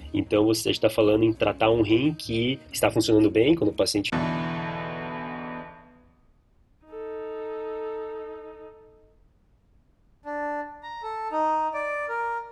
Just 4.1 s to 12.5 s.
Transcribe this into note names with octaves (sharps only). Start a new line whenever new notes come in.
B1 E2 D3 E3
D#4 A4
D4
A#5
A4
D#4
D5
A#4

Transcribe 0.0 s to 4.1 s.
Então você está falando em tratar um rim que está funcionando bem quando o paciente